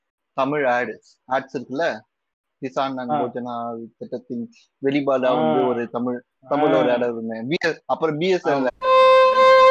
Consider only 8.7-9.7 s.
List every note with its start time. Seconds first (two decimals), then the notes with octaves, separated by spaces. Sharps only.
8.85 C5
9.35 C5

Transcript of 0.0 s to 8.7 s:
தமிழ் ஆடு ஆட்ஸ் இருக்குல்ல? கிசான். யோஜனா திட்டத்தின் வெளிப்பாடா வந்து. ஒரு தமிழ் தமிழ் ஒரு ஆடு வருமே பிஎஸ் அப்புறம் பிஎஸ்எல் ஆமா.